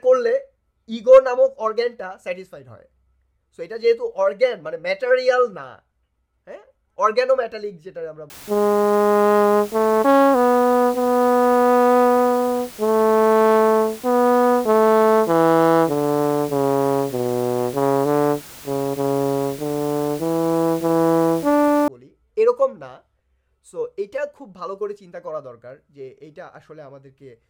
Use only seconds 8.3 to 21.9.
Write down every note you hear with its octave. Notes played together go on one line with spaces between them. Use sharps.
G#3
A3
C#4
B3
B3
A3
B3
A3
E3
D3
C#3
B2
C#3
D3
C#3
C#3
D3
E3
E3
D4